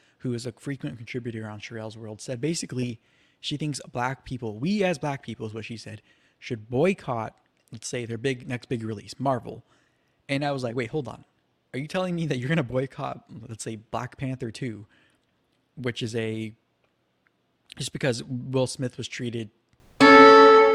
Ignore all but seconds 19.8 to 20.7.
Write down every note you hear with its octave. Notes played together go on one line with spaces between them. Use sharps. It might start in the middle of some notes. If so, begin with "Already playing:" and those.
C#4 A4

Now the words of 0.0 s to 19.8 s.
who is a frequent contributor on Cherelle's World, said basically she thinks black people, we as black people, is what she said, should boycott, let's say, their big next big release, Marvel. And I was like, wait, hold on. Are you telling me that you're going to boycott, let's say, Black Panther 2, which is a just because Will Smith was treated